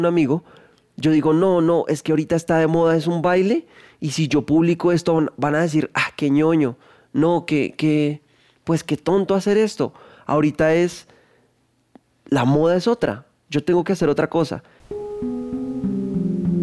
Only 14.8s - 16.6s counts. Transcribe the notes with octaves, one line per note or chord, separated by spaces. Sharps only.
G#4
B3
C4
G3
F3
F3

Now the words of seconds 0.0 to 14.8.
amigo, yo digo, no, no, es que ahorita está de moda, es un baile, y si yo publico esto, van a decir, ah, qué ñoño, no, que, que, pues qué tonto hacer esto. Ahorita es la moda es otra, yo tengo que hacer otra cosa.